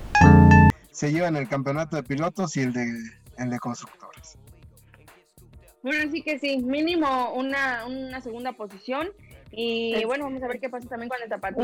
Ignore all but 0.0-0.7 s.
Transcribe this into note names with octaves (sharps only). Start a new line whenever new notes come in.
G#5
F2 D3 G#3 A5
A5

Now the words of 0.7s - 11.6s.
se lleven el campeonato de pilotos y el de, el de constructores. Bueno, sí que sí, mínimo una, una segunda posición y bueno, vamos a ver qué pasa también con el tapatío.